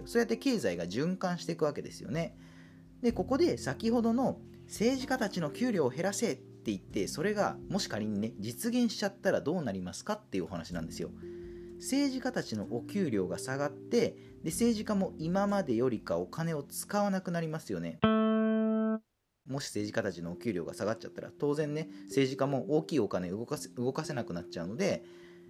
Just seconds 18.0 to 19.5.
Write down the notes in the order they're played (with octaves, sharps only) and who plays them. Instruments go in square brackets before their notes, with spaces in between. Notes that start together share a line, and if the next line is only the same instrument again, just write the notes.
[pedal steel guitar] A3